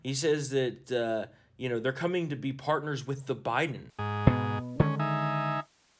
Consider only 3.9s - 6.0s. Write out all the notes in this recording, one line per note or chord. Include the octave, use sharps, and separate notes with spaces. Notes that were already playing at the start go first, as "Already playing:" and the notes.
G#2 G#4
B2 B3
D3 D#3 G#3 C#4
D#4 E5 G#5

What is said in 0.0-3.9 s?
He says that uh, you know they're coming to be partners with the Bidens.